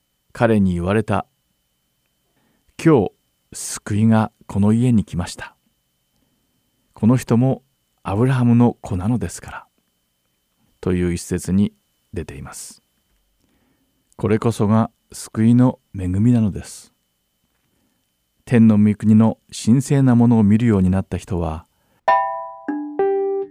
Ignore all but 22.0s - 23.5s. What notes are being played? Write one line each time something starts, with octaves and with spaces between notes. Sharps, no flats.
E5 G5 B5
D4
G4